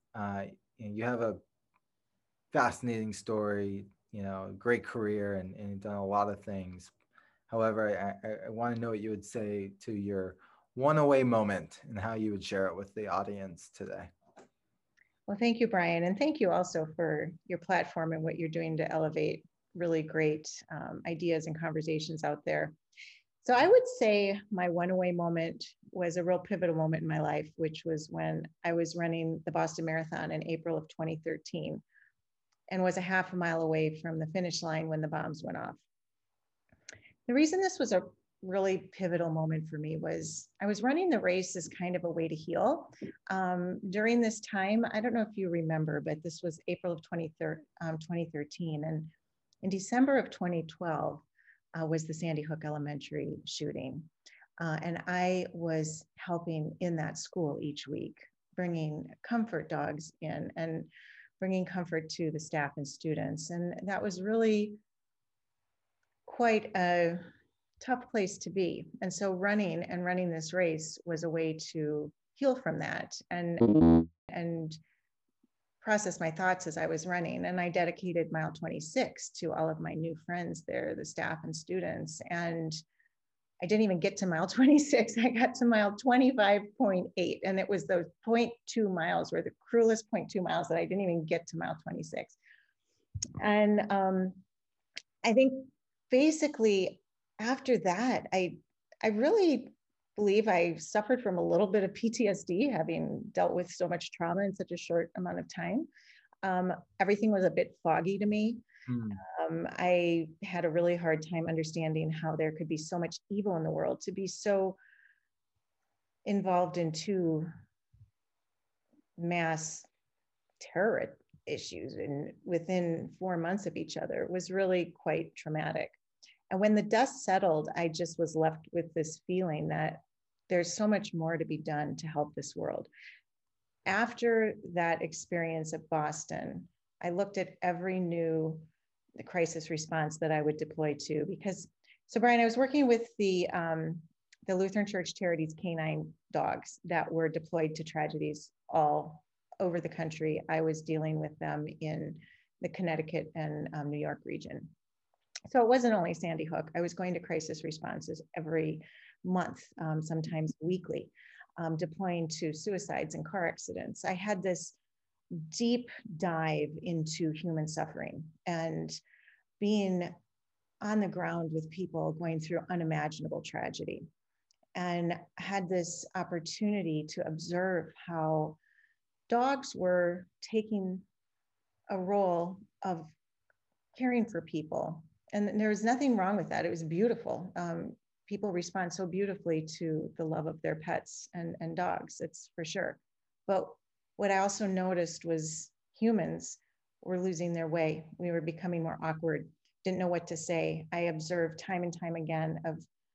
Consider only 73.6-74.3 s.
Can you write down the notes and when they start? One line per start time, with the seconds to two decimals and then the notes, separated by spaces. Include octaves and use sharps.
73.61 A#2
73.67 G#2
73.74 D#3
73.81 E2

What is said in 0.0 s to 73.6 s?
Uh, you, know, you, have a fascinating story, you know, great career, and, and done a lot of things. However, I, I, I want to know what you would say to your one away moment and how you would share it with the audience today. Well, thank you, Brian. And thank you also for your platform and what you're doing to elevate really great um, ideas and conversations out there. So I would say my one away moment was a real pivotal moment in my life, which was when I was running the Boston Marathon in April of 2013 and was a half a mile away from the finish line when the bombs went off. The reason this was a really pivotal moment for me was I was running the race as kind of a way to heal. Um, during this time, I don't know if you remember, but this was April of um, 2013. And in December of 2012 uh, was the Sandy Hook Elementary shooting. Uh, and I was helping in that school each week, bringing comfort dogs in and bringing comfort to the staff and students. And that was really quite a tough place to be. And so running and running this race was a way to heal from that and,